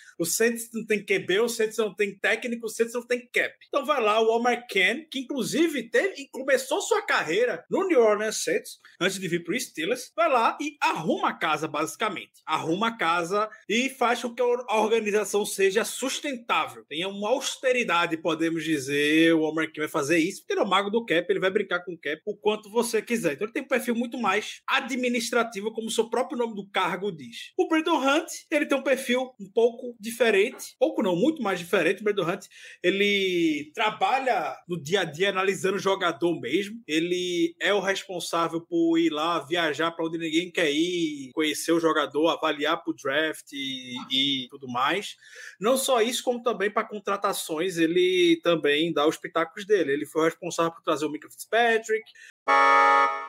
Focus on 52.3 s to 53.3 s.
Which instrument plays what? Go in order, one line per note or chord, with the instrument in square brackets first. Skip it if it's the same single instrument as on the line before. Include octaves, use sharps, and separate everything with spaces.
[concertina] C#4 G#4 A#4 D5 E5 C#6